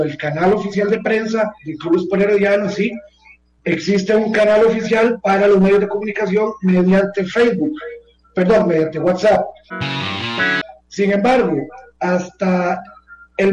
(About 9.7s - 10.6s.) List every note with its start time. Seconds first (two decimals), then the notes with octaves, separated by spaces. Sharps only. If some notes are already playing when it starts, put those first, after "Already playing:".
Already playing: F#3 A#3 E4 B4
9.81 C#3
10.01 G2
10.19 A#2
10.38 D3 F#3 C#4 E4